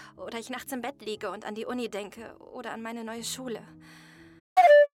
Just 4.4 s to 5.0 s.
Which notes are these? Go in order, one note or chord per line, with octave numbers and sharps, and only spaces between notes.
F#5
F5
D5